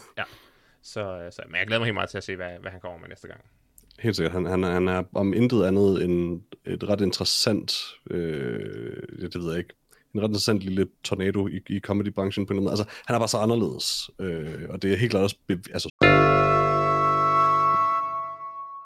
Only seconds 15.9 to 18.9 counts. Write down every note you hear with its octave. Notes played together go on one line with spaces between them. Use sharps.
G1 F4 E5 C#6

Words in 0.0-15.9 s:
ja. Så, så, men jeg glæder mig helt meget til at se, hvad, hvad han kommer med næste gang. Helt sikkert. Han, han, han er om intet andet end et ret interessant, øh, det ved jeg ikke, en ret interessant lille tornado i, i comedybranchen på en eller anden måde. Altså, han er bare så anderledes, øh, og det er helt klart også be, altså,